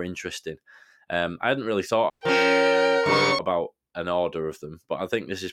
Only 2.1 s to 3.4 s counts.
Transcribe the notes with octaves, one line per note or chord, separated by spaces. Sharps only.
F3 C#4 A#4 G5
G2 C#3 F#3 C#6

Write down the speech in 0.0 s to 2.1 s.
interesting. Um, I hadn't really thought